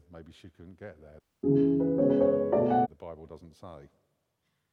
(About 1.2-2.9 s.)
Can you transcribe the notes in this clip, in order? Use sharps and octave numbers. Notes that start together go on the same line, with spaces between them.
F#2 C#3 E3 G#4
B4
F#2 C#3 G#3 B3 C#5
B4
C#5
B2 A3 D5
F#5